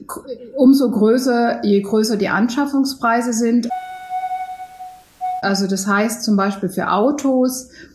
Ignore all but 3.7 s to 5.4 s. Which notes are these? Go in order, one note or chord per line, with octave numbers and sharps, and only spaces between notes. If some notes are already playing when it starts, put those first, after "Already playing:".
Already playing: F#5
F#5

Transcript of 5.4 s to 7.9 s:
Also das heißt zum Beispiel für Autos,